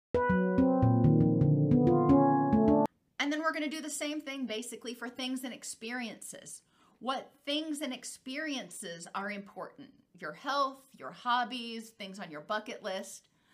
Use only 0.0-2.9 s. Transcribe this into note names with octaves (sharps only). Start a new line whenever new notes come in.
B4
F#3
C4
A#2
D#3
F3
D3
B3
F4
C#4
A3
D4